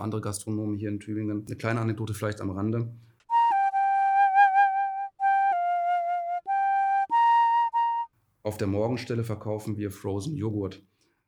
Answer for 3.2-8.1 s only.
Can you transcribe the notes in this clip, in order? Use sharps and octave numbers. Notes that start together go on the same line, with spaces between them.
A#5
G5
G5
G5
F5
G5
A#5
A#5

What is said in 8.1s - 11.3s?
Auf der Morgenstelle verkaufen wir Frozen Joghurt.